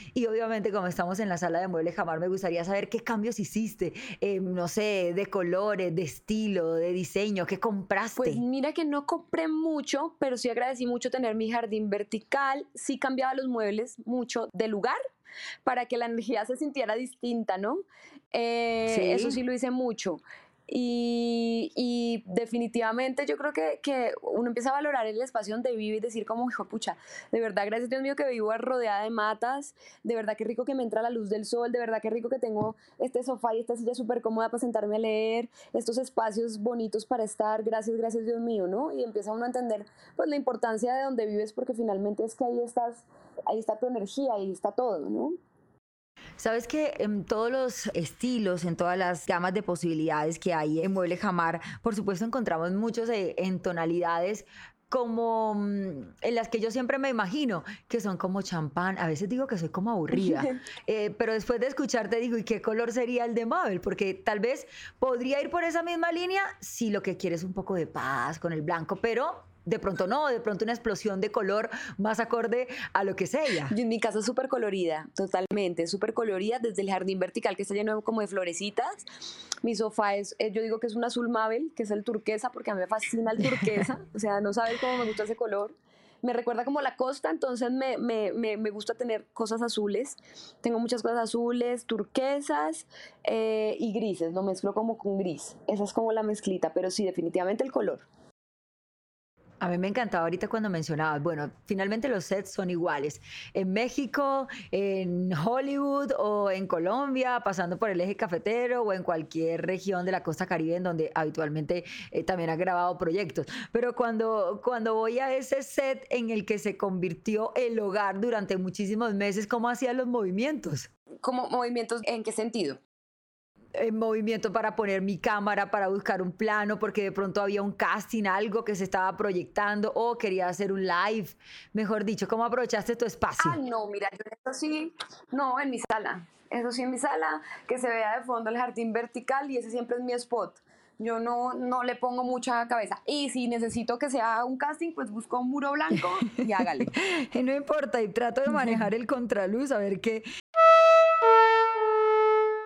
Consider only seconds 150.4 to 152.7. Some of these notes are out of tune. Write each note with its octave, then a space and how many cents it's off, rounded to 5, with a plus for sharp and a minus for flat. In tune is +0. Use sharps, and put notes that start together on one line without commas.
E5 -10
A4 +35
A4 -25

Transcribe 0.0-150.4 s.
Y obviamente, como estamos en la sala de muebles Jamar, me gustaría saber qué cambios hiciste, eh, no sé, de colores, de estilo de diseño? ¿Qué compraste? Pues mira que no compré mucho, pero sí agradecí mucho tener mi jardín vertical. Sí cambiaba los muebles mucho de lugar para que la energía se sintiera distinta, ¿no? Eh, eso sí lo hice mucho. Y, definitivamente yo creo que, que, uno empieza a valorar el espacio donde vive y decir como, hijo, pucha, de verdad, gracias Dios mío que vivo rodeada de matas, de verdad que rico que me entra la luz del sol, de verdad que rico que tengo este sofá y esta silla súper cómoda para sentarme a leer, estos espacios bonitos para estar, gracias, gracias Dios mío, ¿no? Y empieza uno a entender pues la importancia de donde vives porque finalmente es que ahí estás, ahí está tu energía, ahí está todo, ¿no? Sabes que en todos los estilos, en todas las gamas de posibilidades que hay en Mueble Jamar, por supuesto encontramos muchos eh, en tonalidades como mm, en las que yo siempre me imagino, que son como champán. A veces digo que soy como aburrida, eh, pero después de escucharte digo, ¿y qué color sería el de Mabel? Porque tal vez podría ir por esa misma línea si lo que quieres es un poco de paz con el blanco, pero de pronto no, de pronto una explosión de color más acorde a lo que es ella. en mi casa es súper colorida, totalmente, súper colorida, desde el jardín vertical que está lleno como de florecitas. Mi sofá es, eh, yo digo que es un azul Mabel, que es el turquesa, porque a mí me fascina el turquesa, o sea, no sabes cómo me gusta ese color me recuerda como la costa, entonces me, me, me, gusta tener cosas azules. Tengo muchas cosas azules, turquesas eh, y grises, lo mezclo como con gris. Esa es como la mezclita, pero sí, definitivamente el color. A mí me encantaba ahorita cuando mencionabas, bueno, finalmente los sets son iguales. En México, en Hollywood o en Colombia, pasando por el eje cafetero o en cualquier región de la costa caribe en donde habitualmente eh, también ha grabado proyectos. Pero cuando, cuando voy a ese set en el que se convirtió el hogar durante muchísimos meses, ¿cómo hacían los movimientos? ¿Cómo movimientos en qué sentido? En movimiento para poner mi cámara, para buscar un plano, porque de pronto había un casting, algo que se estaba proyectando, o quería hacer un live. Mejor dicho, ¿cómo aprovechaste tu espacio? Ah, no, mira, yo eso sí, no, en mi sala. Eso sí, en mi sala, que se vea de fondo el jardín vertical y ese siempre es mi spot. Yo no, no le pongo mucha cabeza. Y si necesito que sea un casting, pues busco un muro blanco y hágale. y no importa, y trato de manejar el contraluz, a ver qué,